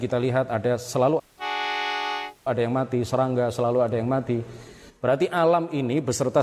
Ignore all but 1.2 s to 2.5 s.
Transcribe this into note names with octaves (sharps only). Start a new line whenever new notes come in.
D4 F#4 G#4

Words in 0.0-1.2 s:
kita lihat ada selalu